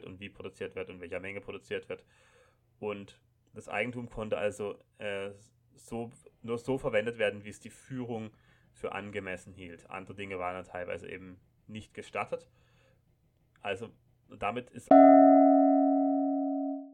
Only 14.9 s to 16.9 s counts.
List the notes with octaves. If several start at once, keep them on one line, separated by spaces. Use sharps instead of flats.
C#4 D#5 E5 F#5